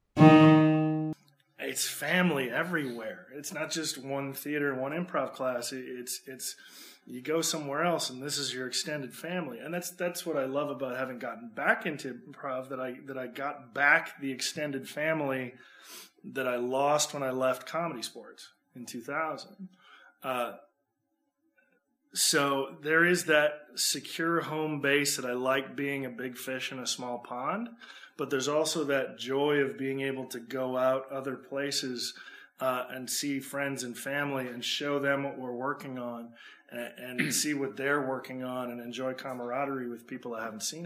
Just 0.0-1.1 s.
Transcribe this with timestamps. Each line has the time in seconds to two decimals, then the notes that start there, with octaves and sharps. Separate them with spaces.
0.18 D#3